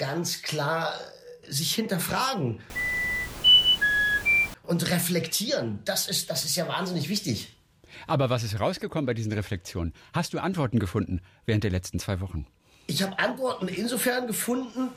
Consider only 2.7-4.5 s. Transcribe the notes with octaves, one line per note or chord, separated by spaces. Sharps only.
B6
F#7
G#6
D7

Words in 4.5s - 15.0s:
und reflektieren. Das ist, das ist ja wahnsinnig wichtig. Aber was ist rausgekommen bei diesen Reflexionen? Hast du Antworten gefunden während der letzten zwei Wochen? Ich habe Antworten insofern gefunden,